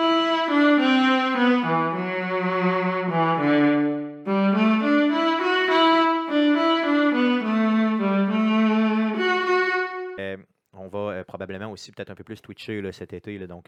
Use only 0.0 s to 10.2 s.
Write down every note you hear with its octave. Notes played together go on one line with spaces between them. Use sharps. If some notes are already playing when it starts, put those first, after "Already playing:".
Already playing: E4
D4
C4
B3
E3
F#3
E3
D3
G3
A3
D4
E4
F#4
E4
D4
E4
D4
B3
A3
G3
A3
F#4
F#4